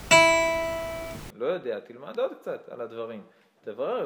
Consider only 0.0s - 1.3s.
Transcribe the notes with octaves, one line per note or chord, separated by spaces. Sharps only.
E4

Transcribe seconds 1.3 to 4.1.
לא יודע, תלמד עוד קצת על הדברים. תברר,